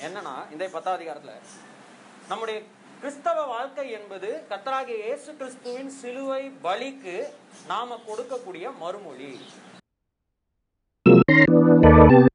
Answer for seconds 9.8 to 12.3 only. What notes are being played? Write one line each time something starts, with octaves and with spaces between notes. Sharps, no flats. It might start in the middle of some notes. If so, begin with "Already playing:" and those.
C3 F3 F#3 G#3 A#3 E6
D#3 C#4 A#5 C6
E3 B3 D4
D#2 A#3 D#4 A4 B4 D5
C3 B3 G4 A5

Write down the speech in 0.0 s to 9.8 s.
என்னன்னா இந்த பத்தாவது அதிகாரத்தில் நம்முடைய கிறிஸ்தவ வாழ்க்கை என்பது கத்தராகிய இயேசு கிறிஸ்துவின் சிலுவை பலிக்கு நாம கொடுக்கக்கூடிய மறுமொழி.